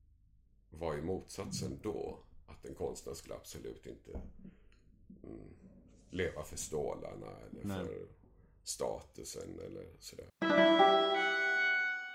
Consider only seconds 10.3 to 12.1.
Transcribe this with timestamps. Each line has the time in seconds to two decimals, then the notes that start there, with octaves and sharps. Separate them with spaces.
10.42 E4 E5
10.50 D4
10.58 E4
10.79 G4
11.17 F#5